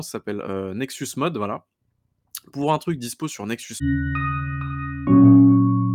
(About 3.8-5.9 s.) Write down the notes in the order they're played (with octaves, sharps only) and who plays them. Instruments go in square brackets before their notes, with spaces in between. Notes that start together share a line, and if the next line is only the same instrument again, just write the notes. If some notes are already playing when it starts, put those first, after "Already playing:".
Already playing: [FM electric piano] D#2 C#3 C#4 F#6 A#6
D#6
D#6
A#2 F#3 C#4 C#6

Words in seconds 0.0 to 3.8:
ça s'appelle? Nexus Mode, voilà. Pour un truc dispo sur Nexus